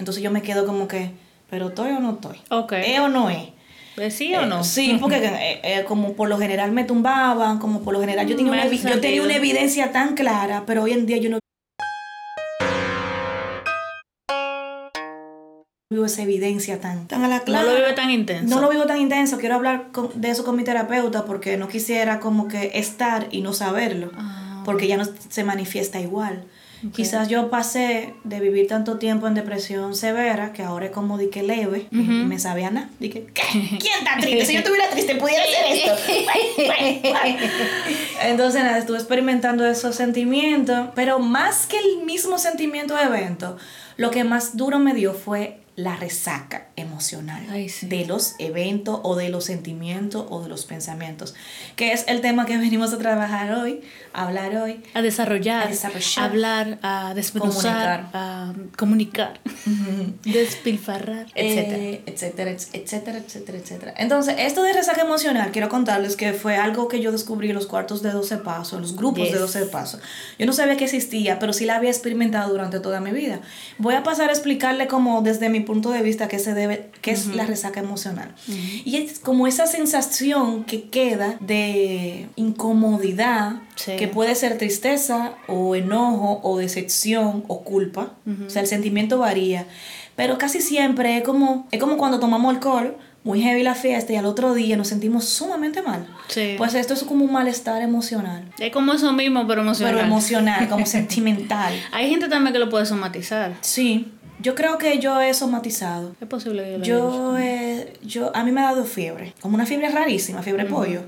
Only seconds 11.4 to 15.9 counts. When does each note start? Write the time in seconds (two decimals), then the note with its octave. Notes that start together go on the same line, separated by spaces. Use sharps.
11.80 G#5 G6
12.37 D#5
12.60 G#1 F#2 B4 C5
13.66 E5 D#6 G6 D#7
14.29 C#4
14.95 D#3